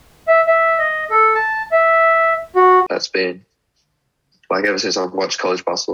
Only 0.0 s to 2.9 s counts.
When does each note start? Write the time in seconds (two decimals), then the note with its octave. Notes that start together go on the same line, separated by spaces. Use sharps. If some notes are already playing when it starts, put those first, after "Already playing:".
0.28 E5
0.46 E5
0.78 D#5
1.10 A4
1.35 A5
1.72 E5
2.55 F#4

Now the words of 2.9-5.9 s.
That's been like ever since I've watched college basketball.